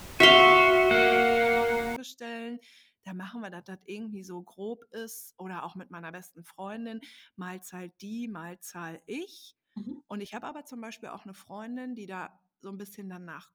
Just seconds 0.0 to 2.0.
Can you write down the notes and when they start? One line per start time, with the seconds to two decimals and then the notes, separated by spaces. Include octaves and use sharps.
0.20 F#4 E5 F5 C6
0.91 A#3 F#5